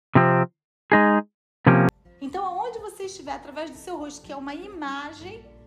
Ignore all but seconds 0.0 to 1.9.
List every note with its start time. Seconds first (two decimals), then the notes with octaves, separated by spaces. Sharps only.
0.15 C3 F3 C4
0.92 G#3 D#4 G#4
1.66 C3 F3 A#3 C#4 G4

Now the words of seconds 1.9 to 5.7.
Então, aonde você estiver, através do seu rosto, que é uma imagem,